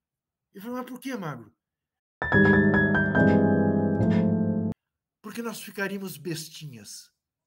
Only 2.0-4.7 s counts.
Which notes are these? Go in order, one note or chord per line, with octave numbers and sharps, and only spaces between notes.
A6
G#2 D#3 G3 G#6
G#6
A6
G#6
G6
G2 E3 G#3 C4 G6
G#2 F3 A3